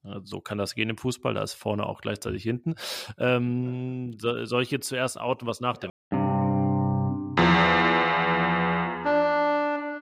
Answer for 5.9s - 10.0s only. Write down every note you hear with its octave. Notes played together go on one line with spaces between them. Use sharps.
G2 C3
E2 F3
D4